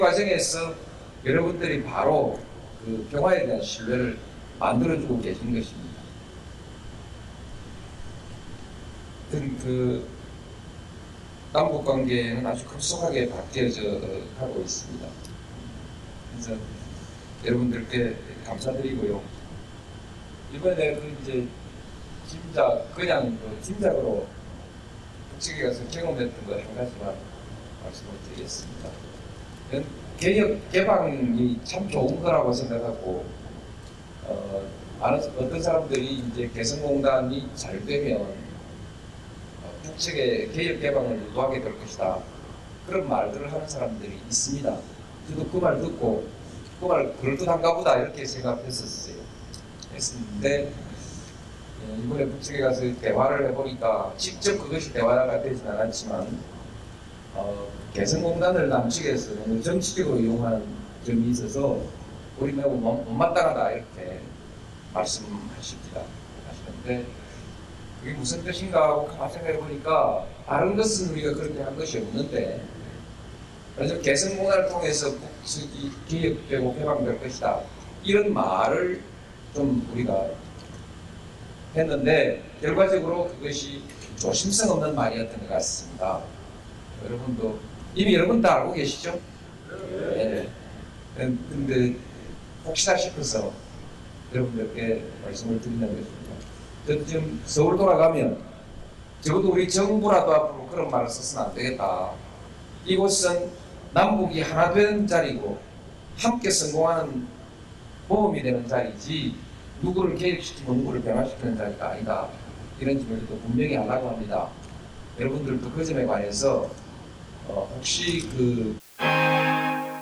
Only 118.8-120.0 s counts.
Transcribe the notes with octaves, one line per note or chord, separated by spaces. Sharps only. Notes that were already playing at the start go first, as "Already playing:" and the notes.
D#3 C4 G#5